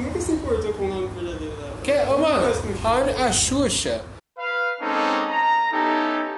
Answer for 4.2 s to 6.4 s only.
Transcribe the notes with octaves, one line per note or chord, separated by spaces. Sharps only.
B4 F5
G#3 A#3 C4 C#4 D#4 A4
A#5
B3 C#4 D#4 E4 G4 A4